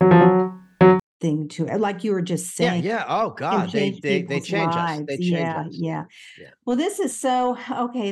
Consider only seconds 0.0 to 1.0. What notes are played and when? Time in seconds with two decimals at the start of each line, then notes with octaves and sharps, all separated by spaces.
0.01 F#3
0.11 F3
0.21 F#3
0.81 F#3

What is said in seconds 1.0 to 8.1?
thing to it. Like you were just saying. yeah. yeah. Oh God, they they they change us. They change yeah, us. Yeah, Yeah. Well, this is so okay.